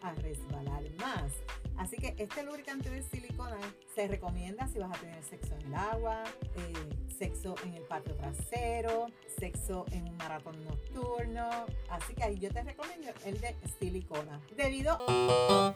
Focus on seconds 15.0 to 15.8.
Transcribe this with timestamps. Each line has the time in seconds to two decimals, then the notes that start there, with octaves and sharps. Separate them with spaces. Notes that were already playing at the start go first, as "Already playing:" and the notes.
Already playing: B3
15.08 B2
15.29 B2
15.49 G3